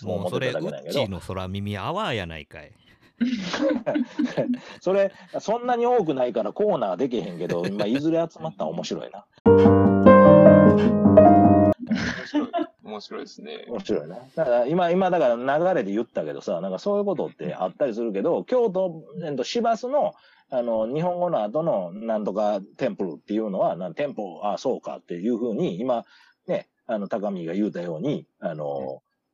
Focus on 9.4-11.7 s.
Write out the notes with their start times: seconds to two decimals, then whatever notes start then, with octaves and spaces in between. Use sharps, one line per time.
9.46 G2 A#4
9.65 G2
9.85 G2
10.06 G3 C5
10.25 D#3 D5
10.46 G2 D#5
10.65 G#3
10.85 G#3
11.05 G2
11.17 D#5
11.25 D#4 F5
11.45 G2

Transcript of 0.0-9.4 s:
もうだけなんやけどッチー。の空耳アワーやないかい。それ、そんなに多くないからコーナーできへんけど、まあ、いずれ集まったら面白いな。